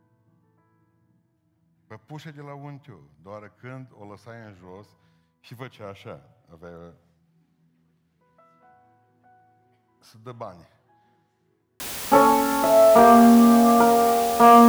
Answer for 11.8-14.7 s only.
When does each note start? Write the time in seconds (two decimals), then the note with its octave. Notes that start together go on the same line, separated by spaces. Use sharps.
12.12 C#4 A4 C#5
12.63 E5
12.95 A#3 G4
13.80 A#4
14.40 A#3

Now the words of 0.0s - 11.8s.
Păpușa de la unchiul, doar când o lăsai în jos și făcea așa, avea să dă bani.